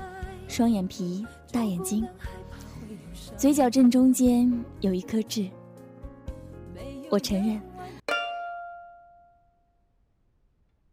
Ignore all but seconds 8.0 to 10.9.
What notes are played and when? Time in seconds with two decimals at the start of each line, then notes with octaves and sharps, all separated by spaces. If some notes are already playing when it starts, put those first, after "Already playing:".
8.08 D5 F5